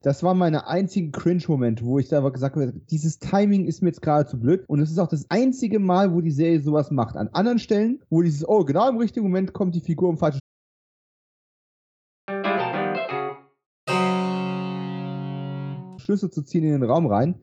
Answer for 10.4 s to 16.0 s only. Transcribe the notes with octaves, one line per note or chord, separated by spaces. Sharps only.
G3
G3 G#3 E4 F4 D5 E5
B2 F3 A#4 G5 A5
D#3 F3 G3 B3
C5 E5
C#3 F#4 G#4
C#3 F#3 C5 D#5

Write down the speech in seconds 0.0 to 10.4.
Das war meine einzigen Cringe-Momente, wo ich da aber gesagt habe, dieses Timing ist mir jetzt gerade zu blöd. Und es ist auch das einzige Mal, wo die Serie sowas macht. An anderen Stellen, wo dieses, oh, genau im richtigen Moment kommt die Figur, um falsche